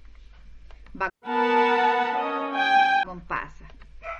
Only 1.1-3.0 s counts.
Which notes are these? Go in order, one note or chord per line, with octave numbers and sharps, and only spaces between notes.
B3 A#4 F#5 A5 B5
C#4 D#5
G5 G#5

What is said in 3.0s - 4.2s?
con pasas.